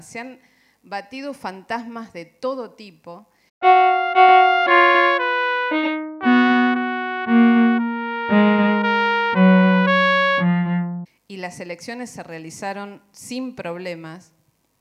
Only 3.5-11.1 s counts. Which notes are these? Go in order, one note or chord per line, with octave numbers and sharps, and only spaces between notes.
F#4 F5
F#4 F5
F4 C#5
B4
D#4
B3 F#4
F#4
A#3 F#4
A#4
G#3
A#4
F#3 B4
C#5
F3